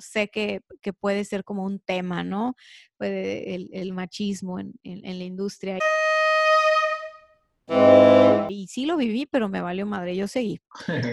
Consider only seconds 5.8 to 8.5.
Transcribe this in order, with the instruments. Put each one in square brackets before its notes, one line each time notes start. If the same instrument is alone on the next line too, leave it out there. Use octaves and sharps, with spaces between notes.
[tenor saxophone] D#5
[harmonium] G#2 G#3 C4 [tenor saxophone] E3